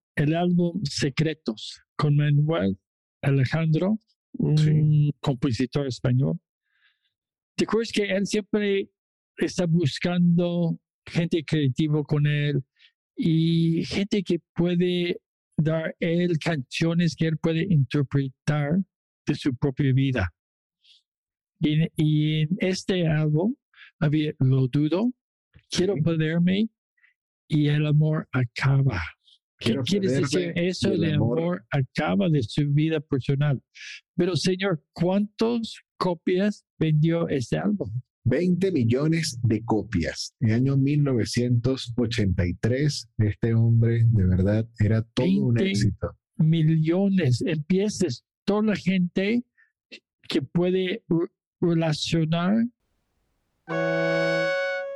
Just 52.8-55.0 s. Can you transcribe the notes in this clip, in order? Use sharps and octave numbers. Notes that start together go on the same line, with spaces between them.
E3 C#5 F#5